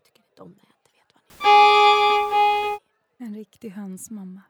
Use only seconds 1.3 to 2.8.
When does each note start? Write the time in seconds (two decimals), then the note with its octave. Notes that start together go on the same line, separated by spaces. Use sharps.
1.42 G#4 D6
2.31 G#4